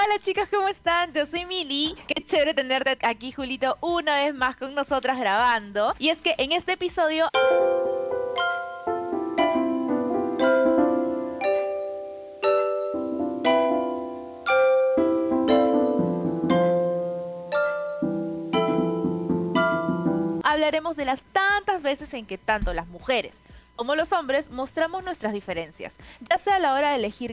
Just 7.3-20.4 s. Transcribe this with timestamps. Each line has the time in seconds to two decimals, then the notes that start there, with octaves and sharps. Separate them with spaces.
7.34 A4 C5 G5 C6 F6
7.42 B4
7.50 F4 A4
7.60 G4 B4
7.85 G4 B4
8.11 G4 B4
8.36 F5 C6 F6
8.87 F4 A4
9.12 E4 G4
9.38 D4 F4 E5 G5 B5
9.54 C4 E4
9.88 B3 D4
10.10 F4
10.14 E4 G4
10.39 C4 E4 C5 E5 B5 F6
10.65 C4 E4
10.77 D4 F4
11.41 G4 D5 G5
12.43 G4 B4 D5 A5 E6
12.94 C4 E4
13.12 E4
13.19 D4 F4
13.44 C4 E4 B4 E5 G5 B5
13.70 D4 F4
14.46 C5 G5 D6 F6
14.97 E4 G4
15.31 C4 E4
15.48 C4 E4 A4 D5 F5 B5
15.73 B3 D4
15.99 F3
16.25 E3
16.43 E3
16.50 F3 C5 F5 C6
17.52 D5 A5 D6 F6
18.02 E3 G3
18.53 F3 A4 E5 G5 B5 E6
18.68 E3
18.78 F3
19.04 F3
19.29 F3 A3
19.55 F3 E5 B5 D6 F6
19.72 E3
19.88 F3
20.05 E3 G3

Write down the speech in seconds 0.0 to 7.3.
hola chicas, ¿cómo están? Yo soy Mili. Qué chévere tenerte aquí, Julito, una vez más con nosotras grabando. Y es que en este episodio